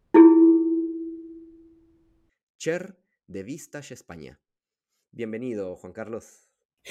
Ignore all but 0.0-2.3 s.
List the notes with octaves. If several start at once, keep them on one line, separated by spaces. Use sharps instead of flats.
E4 F4 G#4